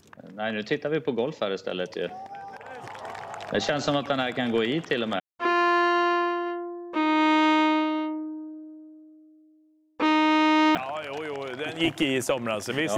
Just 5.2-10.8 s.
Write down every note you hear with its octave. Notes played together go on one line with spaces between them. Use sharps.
F4
D#4
D#4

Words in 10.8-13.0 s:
Ja, jo, jo. Den gick i i somras. Visst.